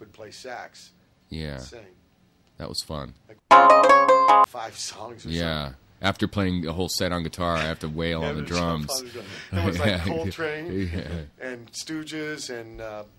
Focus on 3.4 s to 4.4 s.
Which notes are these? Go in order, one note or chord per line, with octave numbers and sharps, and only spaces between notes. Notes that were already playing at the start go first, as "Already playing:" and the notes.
C#3 G#3 C4 F4
D#5
C5
C#5
C5
C#3 G#3